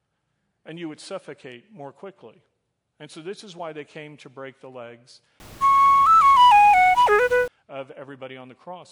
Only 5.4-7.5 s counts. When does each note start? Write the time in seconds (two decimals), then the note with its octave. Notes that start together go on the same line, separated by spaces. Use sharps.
5.61 C#6
6.06 E6
6.21 C#6
6.37 B5
6.51 G#5
6.74 F#5
6.96 B5
7.08 G#4
7.19 B4
7.30 B4